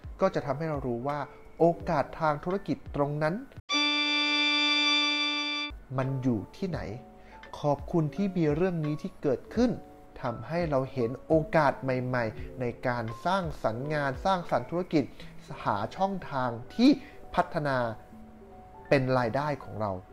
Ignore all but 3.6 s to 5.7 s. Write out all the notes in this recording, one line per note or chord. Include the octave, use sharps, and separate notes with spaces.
D4 D6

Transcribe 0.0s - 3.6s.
ก็จะทำให้เรารู้ว่าโอกาสทางธุรกิจตรงนั้น